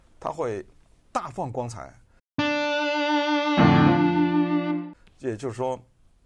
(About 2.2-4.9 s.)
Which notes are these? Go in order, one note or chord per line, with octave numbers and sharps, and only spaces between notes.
D4
F2 A2 D3
F3